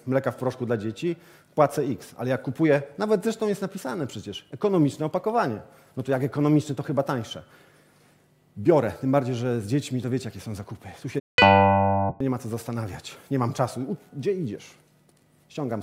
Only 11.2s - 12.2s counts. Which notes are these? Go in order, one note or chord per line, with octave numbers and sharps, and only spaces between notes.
G2 B4